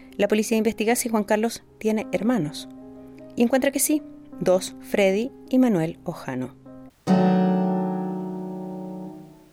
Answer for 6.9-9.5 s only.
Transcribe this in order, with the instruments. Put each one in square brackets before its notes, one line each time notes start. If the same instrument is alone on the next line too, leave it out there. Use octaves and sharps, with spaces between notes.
[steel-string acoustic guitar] D#3 F#3 A3 D4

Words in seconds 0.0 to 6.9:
la policía investiga si Juan Carlos tiene hermanos. Y encuentra que sí, dos, Freddy y Manuel Ojano.